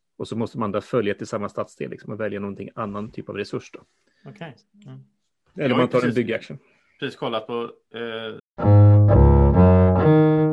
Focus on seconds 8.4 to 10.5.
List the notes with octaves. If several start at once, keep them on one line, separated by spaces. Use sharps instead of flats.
G#2
C#2
F#2
D#3